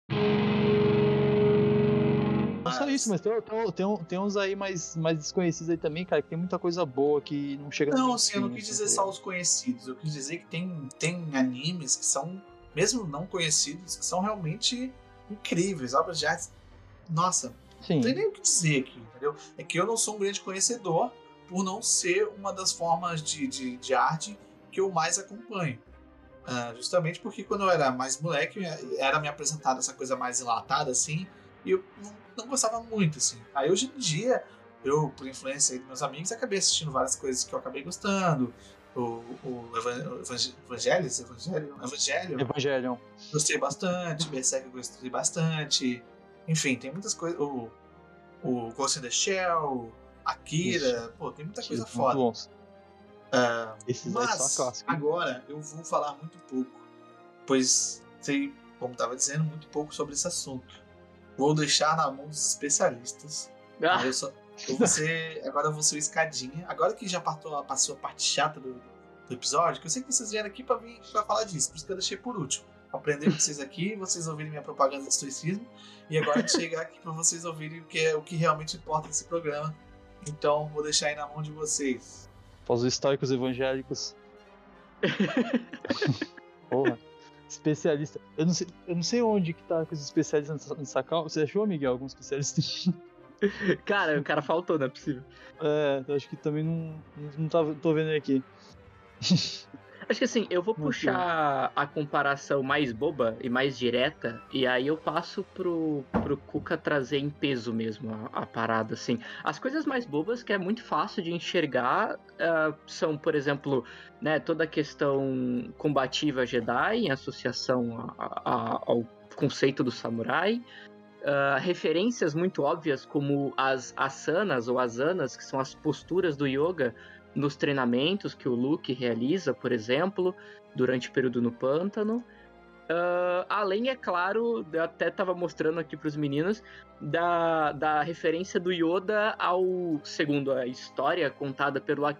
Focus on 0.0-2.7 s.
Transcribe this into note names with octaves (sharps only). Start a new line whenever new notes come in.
C#2 F#2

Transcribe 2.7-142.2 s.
Não só isso, mas tem, tem, tem, uns aí mais, mais desconhecidos aí também, cara, que tem muita coisa boa que não chega Não, assim, eu não quis dizer só os conhecidos, eu quis dizer que tem, tem animes que são, mesmo não conhecidos, que são realmente incríveis, obras de arte. Nossa, Sim. Não tem nem o que dizer aqui, entendeu? É que eu não sou um grande conhecedor por não ser uma das formas de, de, de arte que eu mais acompanho. Uh, justamente porque quando eu era mais moleque, era me apresentada essa coisa mais enlatada, assim, e eu não, não, gostava muito, assim. Aí hoje em dia, eu, por influência dos meus amigos, acabei assistindo várias coisas que eu acabei gostando. O, o Evangelho, Evangelho, Evangelho. Gostei bastante, Berserk gostei bastante. Enfim, tem muitas coisas. O, o Ghost in the Shell, Akira, Isso. pô, tem muita coisa Muito foda. Bons. Uh, Esses mas agora eu vou falar muito pouco, pois sei, como estava dizendo, muito pouco sobre esse assunto. Vou deixar na mão dos especialistas. Ah. Eu só, eu vou ser, agora eu vou ser o escadinha. Agora que já passou, passou a parte chata do, do episódio, que eu sei que vocês vieram aqui para vir para falar disso, por isso que eu deixei por último aprender com vocês aqui, vocês ouvirem minha propaganda de estoicismo, e agora chegar aqui para vocês ouvirem o que, é, o que realmente importa nesse programa. Então, vou deixar aí na mão de vocês. Para os históricos evangélicos. Porra. Especialista. Eu não sei, eu não sei onde que tá com os especialistas nessa call. Você achou, Miguel, algum especialista? cara, o cara faltou, não é possível. É, eu acho que também não, não, não tô vendo aqui. Acho que assim, eu vou puxar a comparação mais boba e mais direta, e aí eu passo pro, pro Kuka trazer em peso mesmo a, a parada, assim. As coisas mais bobas que é muito fácil de enxergar uh, são, por exemplo, né, toda a questão combativa Jedi em associação a, a, ao conceito do samurai. Uh, referências muito óbvias como as asanas ou asanas, que são as posturas do yoga, nos treinamentos que o Luke realiza, por exemplo, durante o período no pântano. Uh, além, é claro, eu até estava mostrando aqui para os meninos, da, da referência do Yoda ao, segundo a história contada pelo